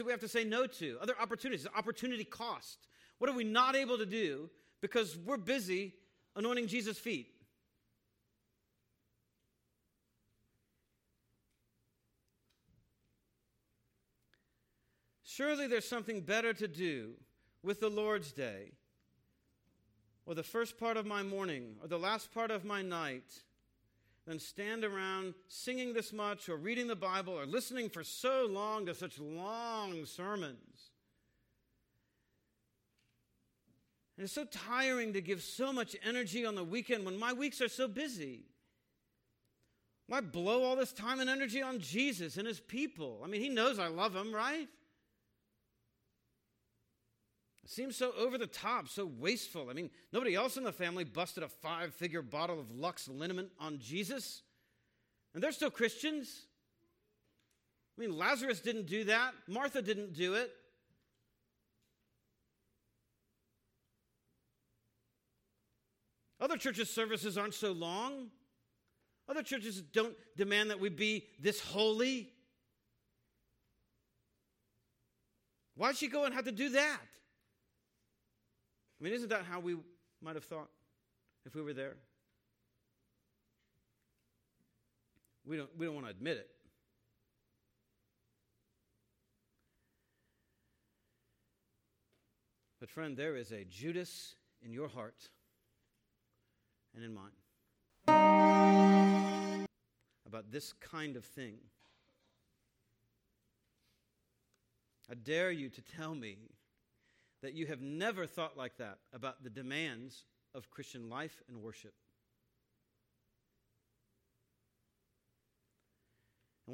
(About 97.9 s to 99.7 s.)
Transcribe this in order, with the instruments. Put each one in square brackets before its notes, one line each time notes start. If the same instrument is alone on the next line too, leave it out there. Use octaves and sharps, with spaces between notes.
[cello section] G3 G4 [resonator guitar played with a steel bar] D#4